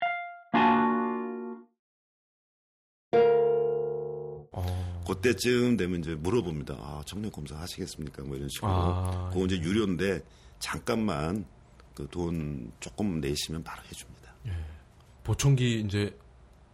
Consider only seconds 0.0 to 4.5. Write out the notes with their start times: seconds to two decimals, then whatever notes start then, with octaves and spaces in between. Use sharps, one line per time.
0.02 F5
0.54 A#3 D4 F4 F#4 G#5 A5
3.13 D2 A#4 F5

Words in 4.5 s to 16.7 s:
어. 그때쯤 되면 이제 물어봅니다. 아, 청력 검사 하시겠습니까? 뭐 이런 식으로. 아. 그거 이제 유료인데 잠깐만 그돈 조금 내시면 바로 해줍니다. 예. 보청기 이제